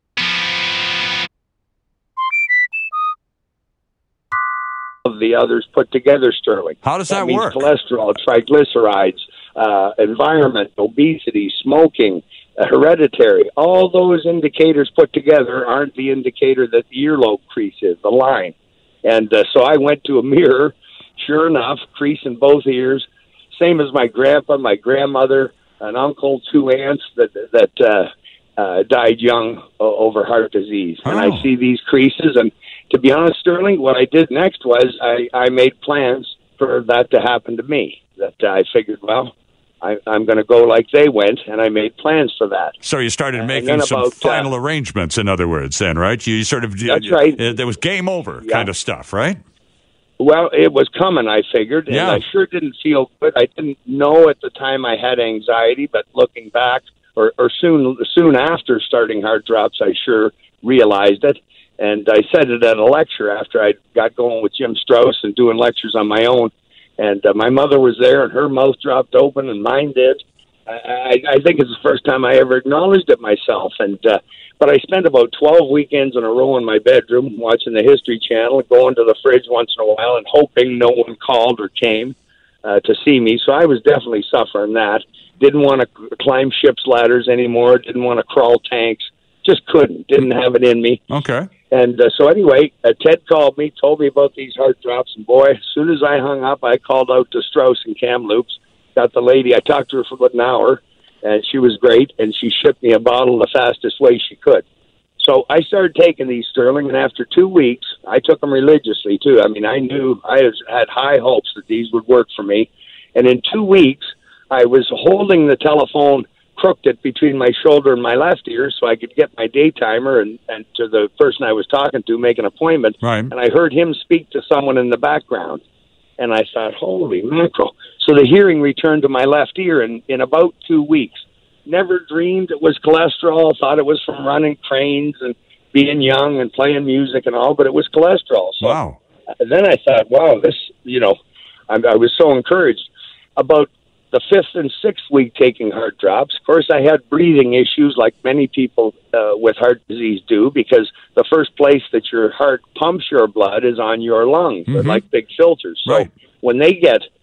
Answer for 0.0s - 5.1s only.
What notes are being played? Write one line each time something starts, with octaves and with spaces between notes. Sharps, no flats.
F3 B3
C6
D7
B6
E7
D#6
C6 D6 D#6 F#6 B6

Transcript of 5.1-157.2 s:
of the others put together. Sterling. How does that, that work? Cholesterol, triglycerides, uh, environment, obesity, smoking. Hereditary, all those indicators put together aren't the indicator that the earlobe crease is, the line. And uh, so I went to a mirror. Sure enough, crease in both ears. Same as my grandpa, my grandmother, an uncle, two aunts that that uh, uh, died young over heart disease. Oh. And I oh. see these creases. And to be honest, Sterling, what I did next was I, I made plans for that to happen to me. That I figured, well, I, I'm going to go like they went, and I made plans for that. So you started making some about, uh, final uh, arrangements, in other words, then, right? You sort of that's uh, right. There was game over yeah. kind of stuff, right? Well, it was coming. I figured, and yeah. I sure didn't feel good. I didn't know at the time I had anxiety, but looking back, or, or soon soon after starting heart drops, I sure realized it. And I said it at a lecture after I got going with Jim Strauss and doing lectures on my own. And uh, my mother was there, and her mouth dropped open, and mine did. I, I, think it's the first time I ever acknowledged it myself. And uh, but I spent about twelve weekends in a row in my bedroom watching the History Channel, going to the fridge once in a while, and hoping no one called or came uh, to see me. So I was definitely suffering that. Didn't want to climb ships ladders anymore. Didn't want to crawl tanks. Just couldn't. Didn't have it in me. Okay. And uh, so anyway, uh, Ted called me, told me about these heart drops, and boy, as soon as I hung up, I called out to Strauss and Kamloops. Got the lady. I talked to her for about an hour, and she was great, and she shipped me a bottle the fastest way she could. So I started taking these Sterling, and after two weeks, I took them religiously too. I mean, I knew I had high hopes that these would work for me, and in two weeks, I was holding the telephone crooked it between my shoulder and my left ear so I could get my day timer and, and to the person I was talking to make an appointment. Right. And I heard him speak to someone in the background. And I thought, holy mackerel. So the hearing returned to my left ear in, in about two weeks. Never dreamed it was cholesterol, thought it was from running cranes and being young and playing music and all, but it was cholesterol. So wow. then I thought, wow, this, you know, I, I was so encouraged. About the fifth and sixth week taking heart drops. Of course, I had breathing issues like many people uh, with heart disease do because the first place that your heart pumps your blood is on your lungs. Mm-hmm. They're like big filters. So right. when they get